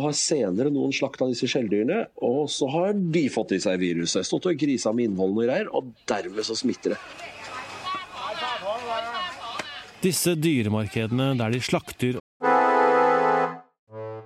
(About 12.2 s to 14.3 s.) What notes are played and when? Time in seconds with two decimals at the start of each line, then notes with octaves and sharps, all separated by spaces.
12.43 E3 B3 C4 G#4 A4 B4
13.90 A2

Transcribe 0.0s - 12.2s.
har senere noen slakta disse skjelldyrene, og så har de fått i seg viruset. Stått og grisa med innvollene og greier, og dermed så smitter det. Disse dyremarkedene der de slakter